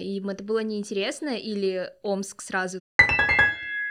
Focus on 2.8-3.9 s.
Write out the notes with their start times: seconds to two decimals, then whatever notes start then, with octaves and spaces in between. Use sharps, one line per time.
2.99 B6
3.09 E7
3.19 G#6
3.29 C7
3.39 G#6